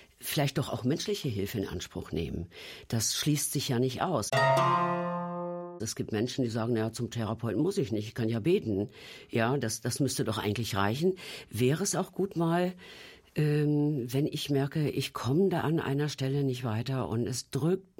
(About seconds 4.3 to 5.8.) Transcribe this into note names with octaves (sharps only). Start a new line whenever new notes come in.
C#3 E5 F5 A#5 D#6
F3 F4 C6 D6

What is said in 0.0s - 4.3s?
vielleicht doch auch menschliche Hilfe in Anspruch nehmen. Das schließt sich ja nicht aus.